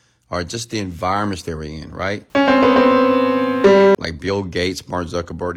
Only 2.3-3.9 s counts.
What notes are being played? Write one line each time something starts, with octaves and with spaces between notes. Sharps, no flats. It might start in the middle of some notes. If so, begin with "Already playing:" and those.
C#4
C4
B3
C4
G3